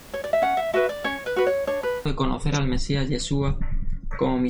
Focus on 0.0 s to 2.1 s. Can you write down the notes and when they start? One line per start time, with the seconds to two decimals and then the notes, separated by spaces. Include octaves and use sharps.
0.14 C#5
0.24 D5
0.33 E5
0.42 C#4 F#5
0.57 E5
0.73 F#4 B4 E5
0.89 D5
1.04 C#4 C#5
1.26 B4
1.36 F#4 B4
1.47 C#5
1.67 D4 C#5
1.83 B4